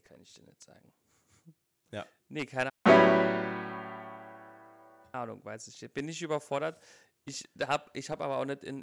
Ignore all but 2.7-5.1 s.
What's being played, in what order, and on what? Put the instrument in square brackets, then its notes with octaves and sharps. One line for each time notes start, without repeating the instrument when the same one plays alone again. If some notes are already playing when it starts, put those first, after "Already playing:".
[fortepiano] A2 F#3 G3 B3 C#4 E4